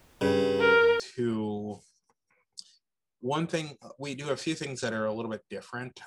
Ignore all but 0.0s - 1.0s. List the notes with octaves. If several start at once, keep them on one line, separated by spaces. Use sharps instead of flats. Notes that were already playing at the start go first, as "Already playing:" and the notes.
G2 C#3
A#4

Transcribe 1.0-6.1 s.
to one thing, we do a few things that are a little bit different.